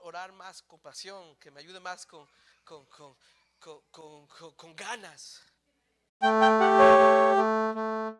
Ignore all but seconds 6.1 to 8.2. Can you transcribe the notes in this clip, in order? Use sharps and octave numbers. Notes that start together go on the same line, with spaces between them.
A3 G5
G5
G4 F#5
C#5
A3
A3
A3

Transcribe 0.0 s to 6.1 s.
orar más con pasión, que me ayude más con, con, con, con ganas.